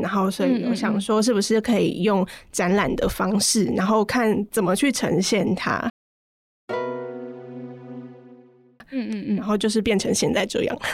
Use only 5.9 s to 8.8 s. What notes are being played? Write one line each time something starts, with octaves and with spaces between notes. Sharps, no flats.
C3 B3 F#4 A#4 B4 D#5 E5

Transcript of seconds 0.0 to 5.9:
然后，所以我想说，是不是可以用展览的方式，然后看怎么去呈现它？